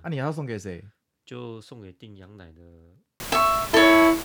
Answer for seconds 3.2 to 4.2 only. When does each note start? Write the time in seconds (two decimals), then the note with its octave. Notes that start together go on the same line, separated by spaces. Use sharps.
3.32 E5 C#6
3.74 E4 A4 C#5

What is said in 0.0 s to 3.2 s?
啊，你还要送给谁？就送给订羊奶的